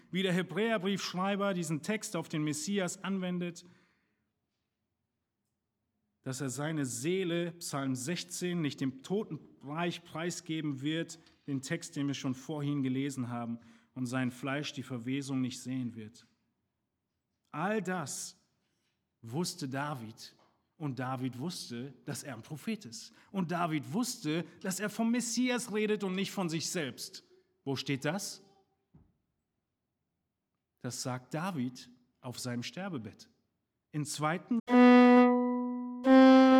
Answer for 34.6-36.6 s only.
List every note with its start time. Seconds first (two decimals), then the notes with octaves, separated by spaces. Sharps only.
34.71 B3
36.08 C4